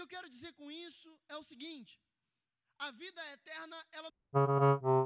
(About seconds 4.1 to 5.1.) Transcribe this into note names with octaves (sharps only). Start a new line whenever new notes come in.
C#3
C#3
C#3
C3